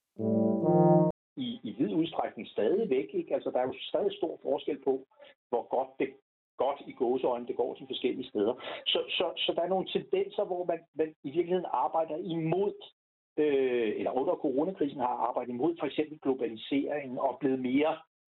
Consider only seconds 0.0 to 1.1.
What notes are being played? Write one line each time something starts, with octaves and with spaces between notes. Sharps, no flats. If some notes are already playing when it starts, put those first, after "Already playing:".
A2 G3
D#3 F3